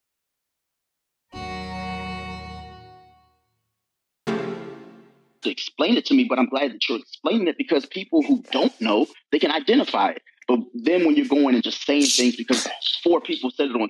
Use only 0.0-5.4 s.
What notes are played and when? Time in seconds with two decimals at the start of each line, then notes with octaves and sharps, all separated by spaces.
1.33 D#2 A2 F#3 D4 F#4 A#4
4.27 C#3 F3 A3 E4 F4 G4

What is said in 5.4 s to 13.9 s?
to explain it to me, but I'm glad that you're explaining it because people who don't know, they can identify it. But then when you're going and just saying things because four people said it on